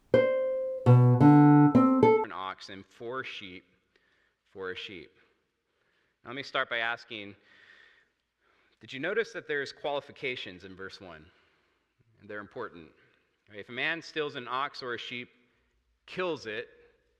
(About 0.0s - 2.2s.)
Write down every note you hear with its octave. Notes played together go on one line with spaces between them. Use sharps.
C5
B2
D3
C4
A4